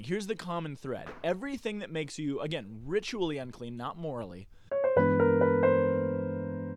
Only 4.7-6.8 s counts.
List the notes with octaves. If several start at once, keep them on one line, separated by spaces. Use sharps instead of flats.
C#5
C5
G2 E3 G#3 B3 D4 B4
A#4
B4
C5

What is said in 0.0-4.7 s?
Here's the common thread. Everything that makes you, again, ritually unclean, not morally,